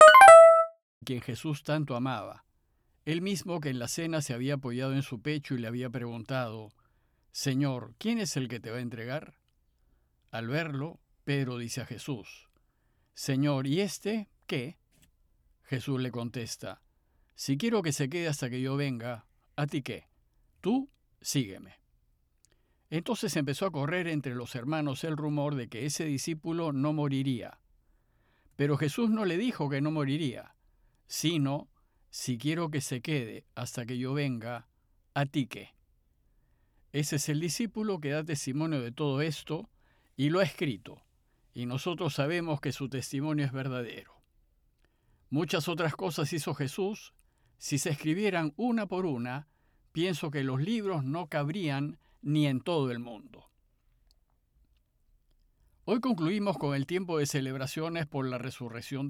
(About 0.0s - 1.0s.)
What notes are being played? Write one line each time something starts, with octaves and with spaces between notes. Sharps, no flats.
D#5
F#6
C6
G5
E5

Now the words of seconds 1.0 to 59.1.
quien Jesús tanto amaba, él mismo que en la cena se había apoyado en su pecho y le había preguntado, Señor, ¿quién es el que te va a entregar? Al verlo, Pedro dice a Jesús, Señor, ¿y este qué? Jesús le contesta, si quiero que se quede hasta que yo venga, ¿a ti qué? Tú sígueme. Entonces empezó a correr entre los hermanos el rumor de que ese discípulo no moriría. Pero Jesús no le dijo que no moriría, sino, si quiero que se quede hasta que yo venga, ¿a ti qué? Ese es el discípulo que da testimonio de todo esto y lo ha escrito, y nosotros sabemos que su testimonio es verdadero. Muchas otras cosas hizo Jesús si se escribieran una por una, pienso que los libros no cabrían ni en todo el mundo. Hoy concluimos con el tiempo de celebraciones por la resurrección